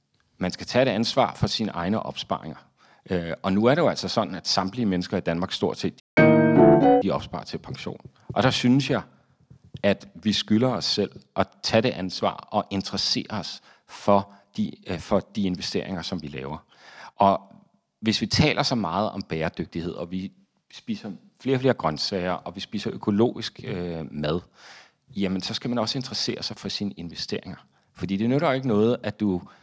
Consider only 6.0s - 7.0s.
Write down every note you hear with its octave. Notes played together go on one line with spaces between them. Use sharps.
A2 D#3 A#3 D#5 G6 C#7
D3 E3 F3 A3
C#4 B4 F#5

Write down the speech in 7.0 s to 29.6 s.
de opsparer til pension. Og der synes jeg, at vi skylder os selv at tage det ansvar og interessere os for de, øh, for de investeringer, som vi laver. Og hvis vi taler så meget om bæredygtighed, og vi spiser flere og flere grøntsager, og vi spiser økologisk øh, mad, jamen så skal man også interessere sig for sine investeringer. Fordi det nytter jo ikke noget, at du